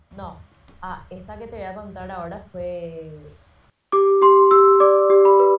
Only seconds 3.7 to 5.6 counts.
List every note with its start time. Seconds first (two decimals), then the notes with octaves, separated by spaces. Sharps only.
3.92 G4 D6
4.22 G4 C6
4.51 G4 E6
4.80 D5 D6
5.10 G4
5.25 B5
5.40 B4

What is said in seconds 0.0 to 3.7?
No, ah, esta que te voy a contar ahora fue,